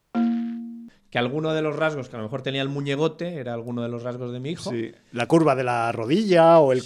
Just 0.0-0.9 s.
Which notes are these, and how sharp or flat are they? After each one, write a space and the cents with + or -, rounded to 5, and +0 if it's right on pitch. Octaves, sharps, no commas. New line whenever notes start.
A#3 +0 E4 +0